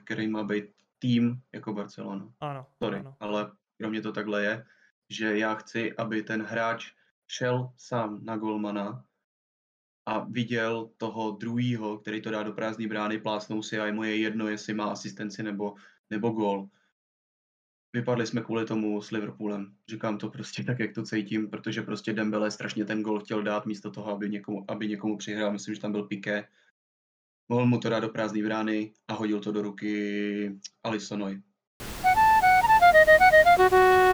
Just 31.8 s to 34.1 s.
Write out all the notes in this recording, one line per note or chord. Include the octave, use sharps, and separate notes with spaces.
F#5
A5
F#5
A#5
A5
F5
D#5
D#5
F#5
D#5
F5
F#4
F#4